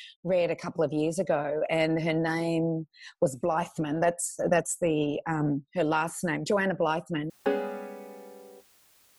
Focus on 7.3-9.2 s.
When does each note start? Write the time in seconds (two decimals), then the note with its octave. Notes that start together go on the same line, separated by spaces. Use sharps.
7.46 G3 G#3 B3 C#4 G#4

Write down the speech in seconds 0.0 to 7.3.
read a couple of years ago and her name was Blythman. That's, that's the, um, her last name, Joanna Blythman.